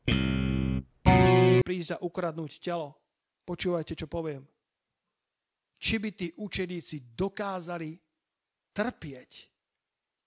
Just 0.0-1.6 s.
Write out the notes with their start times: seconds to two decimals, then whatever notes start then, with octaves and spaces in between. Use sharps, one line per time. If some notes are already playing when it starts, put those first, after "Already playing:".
0.08 C2 A2
1.06 C#2 F#2 B2 F#3
1.25 F3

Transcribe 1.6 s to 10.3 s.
prísť a ukradnúť telo, počúvajte, čo poviem. Či by tí učeníci dokázali trpieť